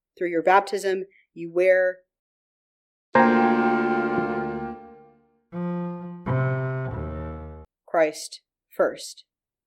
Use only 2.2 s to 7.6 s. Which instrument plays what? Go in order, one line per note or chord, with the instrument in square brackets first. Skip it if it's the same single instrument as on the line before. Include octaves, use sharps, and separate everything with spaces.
[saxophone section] D2 F4 [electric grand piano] A#3 G5 [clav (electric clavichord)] C5 G#5 A#5
[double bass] F3
C3
D#2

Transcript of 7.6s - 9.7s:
Christ first.